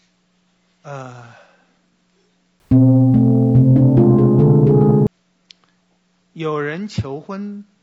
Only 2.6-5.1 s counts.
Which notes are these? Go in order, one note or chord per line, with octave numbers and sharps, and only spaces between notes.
B2 C4
A3
C3 C4
D4
G#3 F4
G#4
D3 A4
G#4
G#3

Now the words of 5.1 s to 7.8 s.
有人求婚